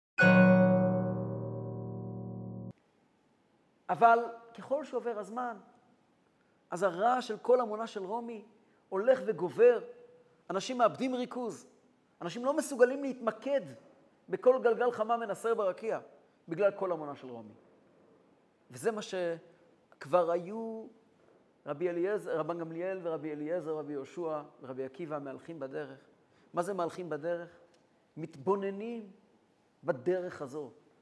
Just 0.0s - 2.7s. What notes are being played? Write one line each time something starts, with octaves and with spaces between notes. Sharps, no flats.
D#1 F#3 C#5 F#5 F#6 D#7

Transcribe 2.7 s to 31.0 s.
אבל ככל שעובר הזמן, אז הרעש של כל המונה של רומי הולך וגובר, אנשים מאבדים ריכוז. אנשים לא מסוגלים להתמקד בכל גלגל חמה מנסר ברקיע, בגלל כל המונה של רומי. וזה מה שכבר היו רבי אליעזר, רבן גמליאל ורבי אליעזר, רבי יהושע ורבי עקיבא מהלכים בדרך. מה זה מהלכים בדרך? מתבוננים בדרך הזו,